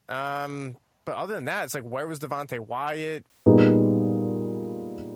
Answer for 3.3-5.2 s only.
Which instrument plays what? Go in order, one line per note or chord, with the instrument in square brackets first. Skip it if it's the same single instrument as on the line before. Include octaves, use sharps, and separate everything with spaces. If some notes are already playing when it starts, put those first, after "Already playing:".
[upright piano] A#2 G3 B3 D#4 G#4